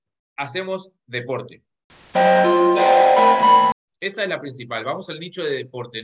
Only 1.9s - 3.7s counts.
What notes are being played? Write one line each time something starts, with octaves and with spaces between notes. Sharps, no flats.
F#3 C5 D#5 G5
F4
B4 C5 D5 D#5 F#5 G5
A3 A#4 G5 B5
D#2 B5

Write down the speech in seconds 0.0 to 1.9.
hacemos deporte.